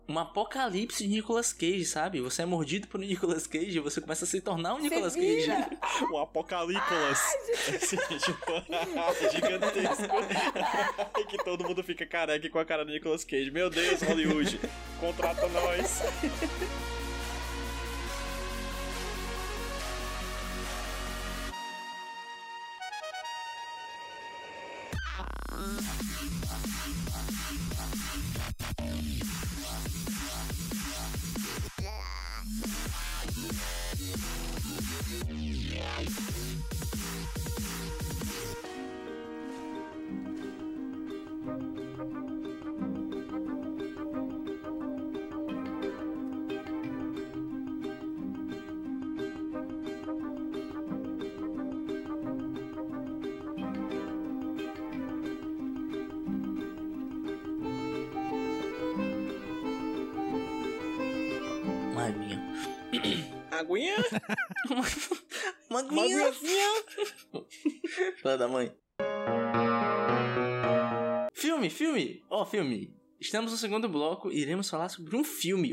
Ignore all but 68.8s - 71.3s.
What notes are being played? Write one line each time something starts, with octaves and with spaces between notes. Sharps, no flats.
G#3 C#5
A#2
A#2
G#3
B2
B2
A#2 D#5
A#2